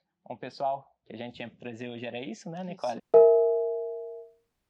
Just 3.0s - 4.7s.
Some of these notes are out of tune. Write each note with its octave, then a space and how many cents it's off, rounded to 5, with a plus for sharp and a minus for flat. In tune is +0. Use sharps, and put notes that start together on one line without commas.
A#4 -10 E5 +0 G#5 +20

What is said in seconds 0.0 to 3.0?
Bom, pessoal, o que a gente tinha para trazer hoje era isso, né, Nicole?